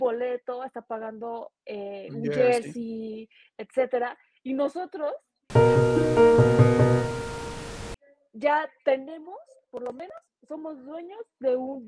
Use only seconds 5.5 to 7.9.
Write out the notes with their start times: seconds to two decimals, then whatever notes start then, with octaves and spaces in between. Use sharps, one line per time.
5.55 B2 A#4
5.76 B2
5.96 D#4
6.17 A#3 A#4
6.38 B2
6.59 B2
6.79 B2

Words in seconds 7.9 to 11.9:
ya tenemos, por lo menos, somos dueños de un